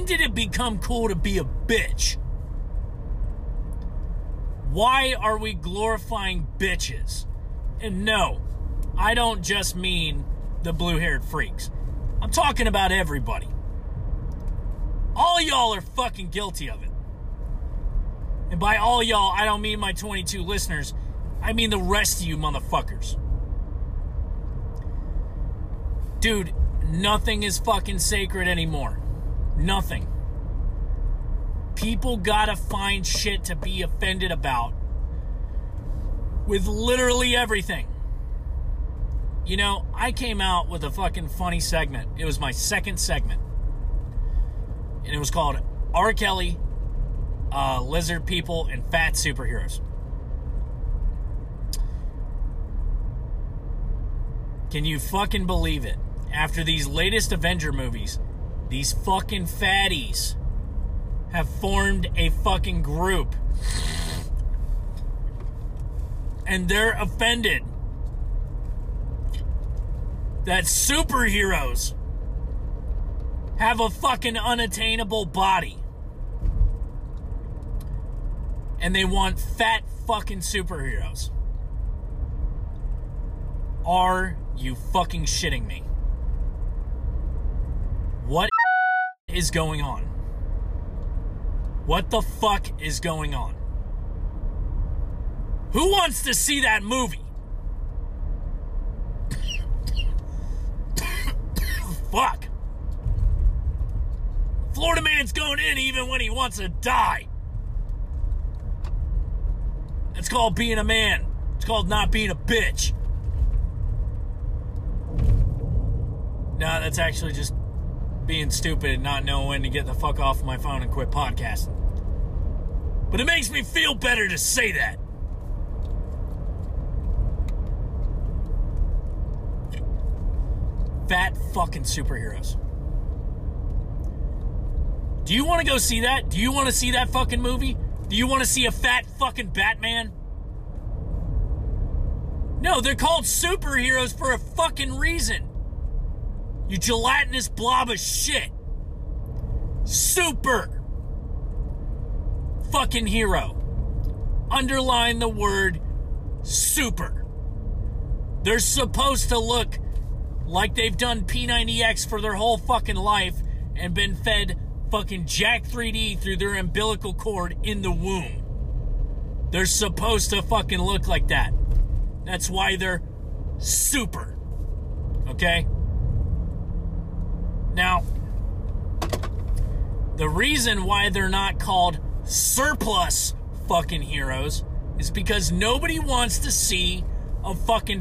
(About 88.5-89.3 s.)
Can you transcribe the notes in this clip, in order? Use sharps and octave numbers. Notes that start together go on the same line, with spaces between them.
E6
A#5
F#5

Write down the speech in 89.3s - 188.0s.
is going on? What the fuck is going on? Who wants to see that movie? fuck. Florida man's going in even when he wants to die. It's called being a man. It's called not being a bitch. No, that's actually just being stupid and not knowing when to get the fuck off my phone and quit podcasting. But it makes me feel better to say that. Fat fucking superheroes. Do you want to go see that? Do you want to see that fucking movie? Do you want to see a fat fucking Batman? No, they're called superheroes for a fucking reason. You gelatinous blob of shit. Super fucking hero. Underline the word super. They're supposed to look like they've done P90X for their whole fucking life and been fed fucking Jack 3D through their umbilical cord in the womb. They're supposed to fucking look like that. That's why they're super. Okay? Now, the reason why they're not called surplus fucking heroes is because nobody wants to see a fucking